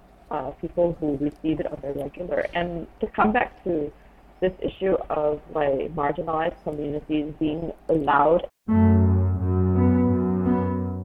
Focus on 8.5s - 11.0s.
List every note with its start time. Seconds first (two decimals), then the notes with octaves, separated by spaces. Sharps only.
8.69 F#2 A3
9.40 F#2
9.75 B3
10.10 F#2
10.45 B3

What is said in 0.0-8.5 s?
uh, people who receive it on the regular. And to come back to this issue of like marginalized communities being loud